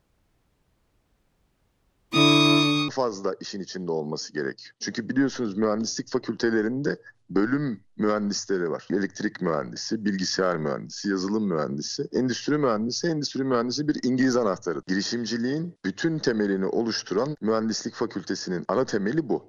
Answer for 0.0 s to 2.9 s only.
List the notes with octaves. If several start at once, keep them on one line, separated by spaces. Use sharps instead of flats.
D3 E4 C#6 D#6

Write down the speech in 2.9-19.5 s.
fazla işin içinde olması gerekiyor. Çünkü biliyorsunuz mühendislik fakültelerinde bölüm mühendisleri var. Elektrik mühendisi, bilgisayar mühendisi, yazılım mühendisi, endüstri mühendisi, endüstri mühendisi bir İngiliz anahtarı. Girişimciliğin bütün temelini oluşturan mühendislik fakültesinin ana temeli bu.